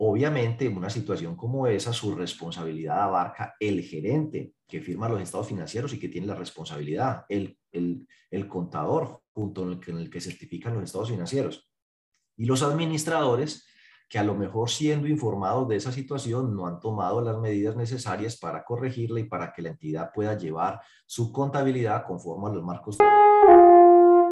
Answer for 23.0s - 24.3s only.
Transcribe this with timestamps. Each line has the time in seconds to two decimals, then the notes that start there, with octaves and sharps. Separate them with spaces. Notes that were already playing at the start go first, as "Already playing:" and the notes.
Already playing: G#4
23.42 G4
23.48 F4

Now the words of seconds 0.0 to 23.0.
Obviamente, en una situación como esa, su responsabilidad abarca el gerente que firma los estados financieros y que tiene la responsabilidad, el, el, contador junto con el, que, en el que certifican los estados financieros. Y los administradores que a lo mejor siendo informados de esa situación no han tomado las medidas necesarias para corregirla y para que la entidad pueda llevar su contabilidad conforme a los marcos